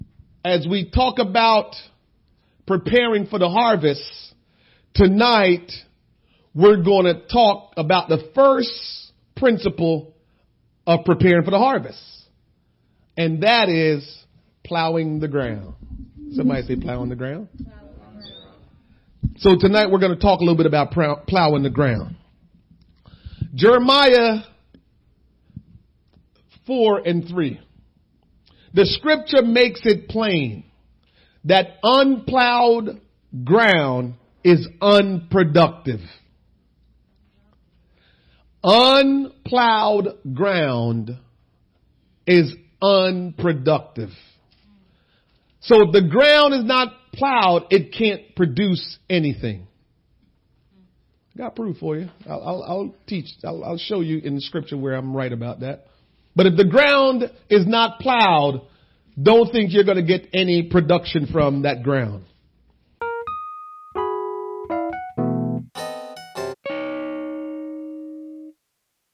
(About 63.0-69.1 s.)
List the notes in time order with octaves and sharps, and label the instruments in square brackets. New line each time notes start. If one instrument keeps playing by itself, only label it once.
[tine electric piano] A#4
D#6
F#4 G#4 B5
E4 D5 F5
F#5
B2 E3 A3 B3
[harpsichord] B3 C4 A4 D#5
F#5
F#2 C3 C5 A5
[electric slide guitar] D#4 C#5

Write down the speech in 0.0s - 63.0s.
as we talk about preparing for the harvest, tonight we're going to talk about the first principle of preparing for the harvest. And that is plowing the ground. Somebody say plowing the ground. So tonight we're going to talk a little bit about plowing the ground. Jeremiah 4 and 3. The scripture makes it plain that unplowed ground is unproductive. Unplowed ground is unproductive. So if the ground is not plowed, it can't produce anything. Got proof for you. I'll, I'll, I'll teach. I'll, I'll show you in the scripture where I'm right about that. But if the ground is not plowed, don't think you're going to get any production from that ground.